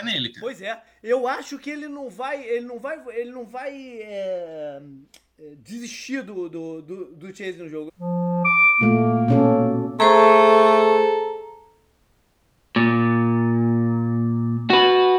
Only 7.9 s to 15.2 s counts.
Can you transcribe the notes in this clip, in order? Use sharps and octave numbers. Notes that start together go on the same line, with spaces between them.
F3
D6
A#2 A3 A#3
B2 C#4 A4
A3 G#4 A4 C5 A#5
A#2
F#4 B4